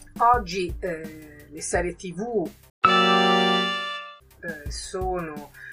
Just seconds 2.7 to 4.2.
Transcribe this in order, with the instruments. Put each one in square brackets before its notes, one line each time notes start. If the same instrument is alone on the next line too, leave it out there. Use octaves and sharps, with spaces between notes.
[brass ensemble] F#3 A#3 G4 [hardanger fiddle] D5 F5 [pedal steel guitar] E6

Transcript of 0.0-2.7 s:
Oggi eh, le serie tv